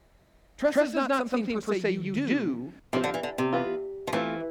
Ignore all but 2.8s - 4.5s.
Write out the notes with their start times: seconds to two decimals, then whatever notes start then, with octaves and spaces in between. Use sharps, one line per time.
2.93 C3 F3 A3 C4 F4 C5
3.04 D3
3.14 E3
3.23 D3
3.38 C3
3.53 E3 B3 F4
4.07 F3
4.13 E3 A3 C4 F4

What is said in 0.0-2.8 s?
Trust, trust is not something, something per se you do.